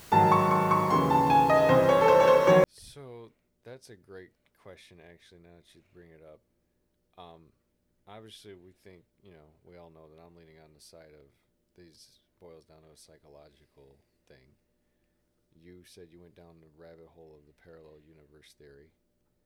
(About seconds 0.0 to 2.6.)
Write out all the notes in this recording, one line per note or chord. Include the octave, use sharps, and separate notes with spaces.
G#2 D#3 F#3 A5
C#6
C#6
C#6
D#2 C#3 E3 C6
A5
G#5
D#5
C2 C3 E3 C5
C#5
A4
C5
C#5
C5
D#3 F#3 C#5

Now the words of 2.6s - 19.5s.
So that's a great question, actually. Now that you bring it up, um, obviously we think you know we all know that I'm leaning on the side of these boils down to a psychological thing. You said you went down the rabbit hole of the parallel universe theory.